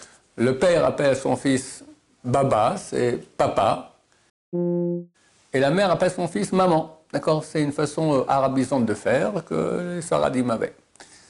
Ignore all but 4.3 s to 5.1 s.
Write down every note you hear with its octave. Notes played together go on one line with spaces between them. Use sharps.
F3